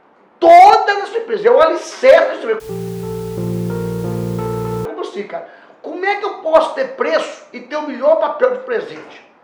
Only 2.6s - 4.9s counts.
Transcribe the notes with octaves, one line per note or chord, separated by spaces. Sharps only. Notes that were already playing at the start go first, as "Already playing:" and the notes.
Already playing: A#1 A4
A#2 F3 G4
A#1 A4
A#2 F3
A#1 A#4
A#2 F3
A#1 A4
A4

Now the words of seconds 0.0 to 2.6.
toda da sua empresa. É o alicerce da sua empresa.